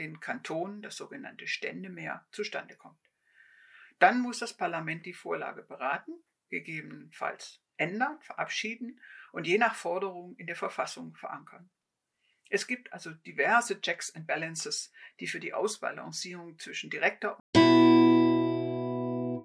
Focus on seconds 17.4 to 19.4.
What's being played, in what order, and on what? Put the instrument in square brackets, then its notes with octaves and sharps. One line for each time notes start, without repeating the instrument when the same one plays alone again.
[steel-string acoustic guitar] B2 E4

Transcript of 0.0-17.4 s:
den Kantonen, das sogenannte Ständemehr, zustande kommt. Dann muss das Parlament die Vorlage beraten, gegebenenfalls ändern, verabschieden und je nach Forderung in der Verfassung verankern. Es gibt also diverse Checks and Balances, die für die Ausbalancierung zwischen direkter